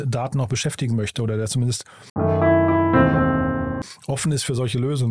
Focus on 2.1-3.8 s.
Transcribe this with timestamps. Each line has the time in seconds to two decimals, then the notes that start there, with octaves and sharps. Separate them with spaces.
2.16 F#2 D#3 A3
2.42 E4
2.68 E4
2.93 E1 D#2 D#3 C4
3.13 C4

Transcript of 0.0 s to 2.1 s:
Daten auch beschäftigen möchte oder der zumindest